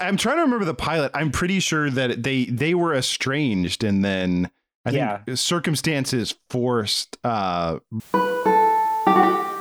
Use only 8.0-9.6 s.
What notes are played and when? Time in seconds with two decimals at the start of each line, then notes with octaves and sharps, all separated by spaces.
8.14 B4
8.46 A4
9.07 G4
9.16 F#4
9.23 G4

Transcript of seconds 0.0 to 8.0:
I'm trying to remember the pilot. I'm pretty sure that they they were estranged, and then I Yeah. think circumstances forced uh,